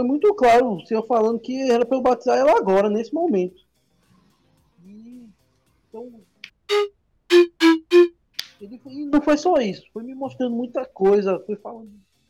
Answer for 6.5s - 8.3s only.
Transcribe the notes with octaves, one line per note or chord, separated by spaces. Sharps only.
G#4
F4
E4
F4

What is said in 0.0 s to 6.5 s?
muito claro o senhor falando que era para eu batizar ela agora, nesse momento. E, então,